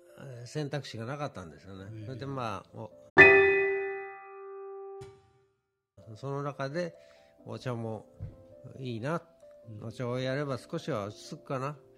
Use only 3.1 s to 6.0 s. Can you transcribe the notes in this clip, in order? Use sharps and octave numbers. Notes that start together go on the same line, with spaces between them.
G4 A6 B6 D#7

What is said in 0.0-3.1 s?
えー選択肢がなかったんですよね、それでまあお